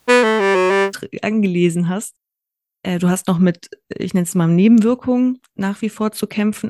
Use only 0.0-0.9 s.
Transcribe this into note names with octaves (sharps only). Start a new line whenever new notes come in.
B3
A3
G3
F#3
G3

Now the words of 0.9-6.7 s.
angelesen hast. Äh, du hast noch mit, ich nenne es mal Nebenwirkungen nach wie vor zu kämpfen,